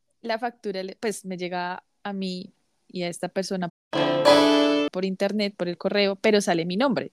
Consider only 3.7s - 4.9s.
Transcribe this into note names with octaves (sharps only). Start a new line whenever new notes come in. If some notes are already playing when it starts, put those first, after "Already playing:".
D3 F3 C4 E4
D4 E4 G#4 A4 B4 D5 G#5 B5